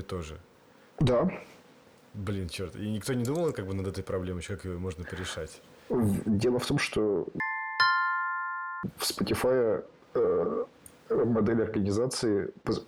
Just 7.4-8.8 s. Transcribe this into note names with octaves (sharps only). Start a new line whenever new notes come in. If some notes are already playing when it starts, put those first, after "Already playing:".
Already playing: A5 C6 A6 C7
C6 F6 A6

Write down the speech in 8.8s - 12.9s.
в Spotify э, модель организации